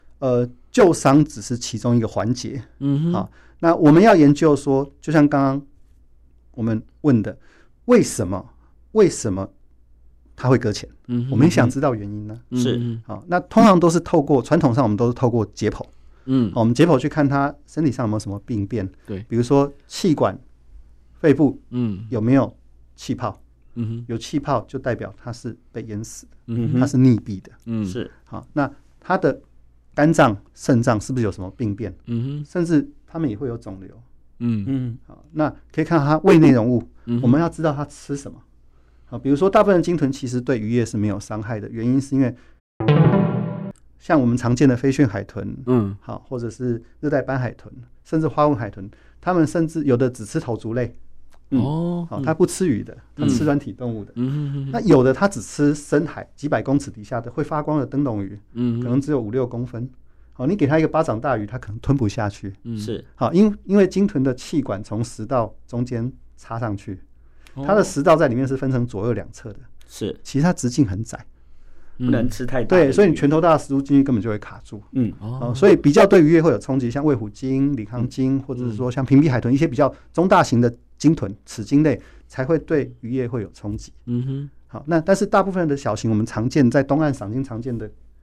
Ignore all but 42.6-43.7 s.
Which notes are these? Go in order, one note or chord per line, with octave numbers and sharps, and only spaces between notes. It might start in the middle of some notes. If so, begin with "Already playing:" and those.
A2
D3
E3
B2
G3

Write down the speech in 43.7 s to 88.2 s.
像我们常见的飞旋海豚，嗯，好，或者是热带斑海豚，甚至花纹海豚，它们甚至有的只吃头足类，哦，好，它不吃鱼的，它吃软体动物的，嗯，那有的它只吃深海几百公尺底下的会发光的灯笼鱼，嗯，可能只有五六公分，好，你给它一个巴掌大鱼，它可能吞不下去，嗯，是，好，因因为鲸豚的气管从食道中间插上去，它的食道在里面是分成左右两侧的。是，其实它直径很窄，不能吃太大。对，所以你拳头大的食物进去根本就会卡住。嗯，哦，所以比较对渔业会有冲击，像卫虎鲸、李康鲸，或者是说像屏蔽海豚一些比较中大型的鲸豚、齿鲸类，才会对渔业会有冲击。嗯哼，好，那但是大部分的小型，我们常见在东岸赏鲸常见的